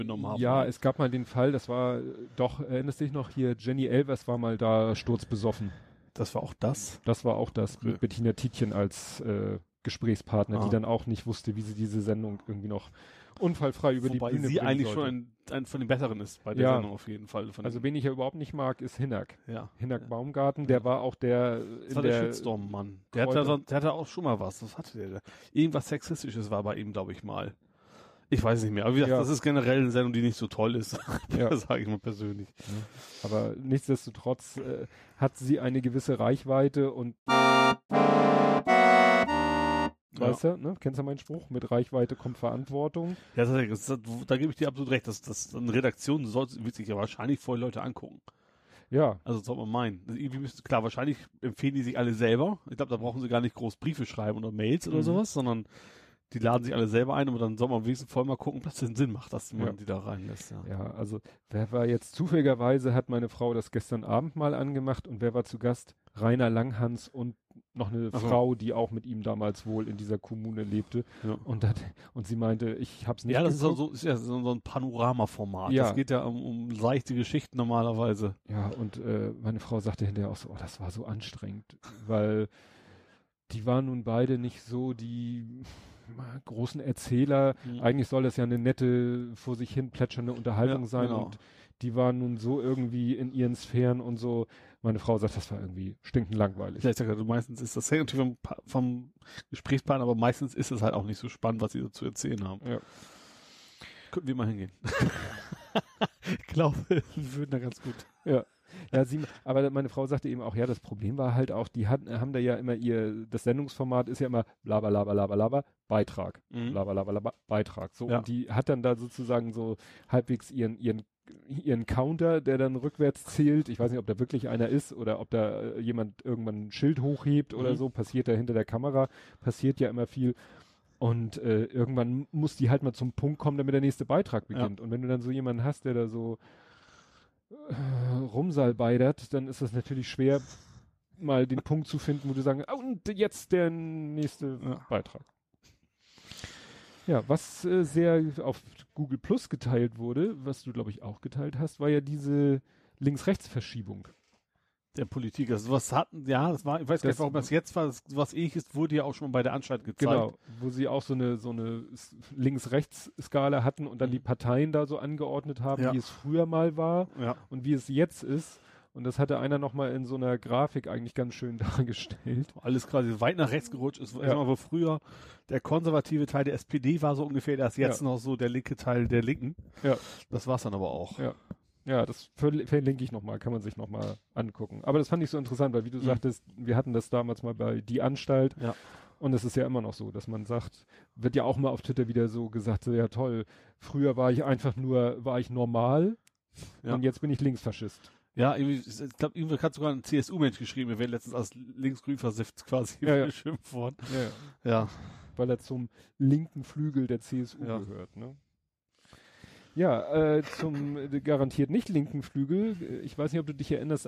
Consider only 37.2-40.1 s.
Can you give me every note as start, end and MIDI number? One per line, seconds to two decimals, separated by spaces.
37.29 37.71 48
37.29 37.71 58
37.29 37.71 60
37.29 37.71 82
37.29 37.71 86
37.29 37.71 89
37.92 38.58 50
37.92 38.58 55
37.92 38.58 56
37.92 38.58 58
37.92 38.58 60
38.67 39.23 54
38.67 39.23 58
38.67 39.23 59
38.67 39.23 66
38.67 39.23 76
38.67 39.23 78
39.27 39.86 39
39.27 39.86 62
39.27 39.86 82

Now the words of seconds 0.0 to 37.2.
benommen haben. Ja, es gab mal den Fall, das war doch, erinnerst dich noch hier, Jenny Elvers war mal da sturzbesoffen. Das war auch das? Das war auch das, okay. mit Bettina Tietjen als äh, Gesprächspartner, ah. die dann auch nicht wusste, wie sie diese Sendung irgendwie noch unfallfrei über Wobei die Bühne sie eigentlich sollte. schon ein, ein von den Besseren ist bei der ja. Sendung auf jeden Fall. also wen ich ja überhaupt nicht mag, ist Hinak. Ja. Hinak ja. Baumgarten, der war auch der das war der, der Shitstorm-Mann. Der hatte, der hatte auch schon mal was. Was hatte der? da? Irgendwas Sexistisches war bei ihm, glaube ich mal. Ich weiß nicht mehr. Aber wie gesagt, ja. das ist generell eine Sendung, die nicht so toll ist. ja. sage ich mal persönlich. Ja. Aber nichtsdestotrotz äh, hat sie eine gewisse Reichweite und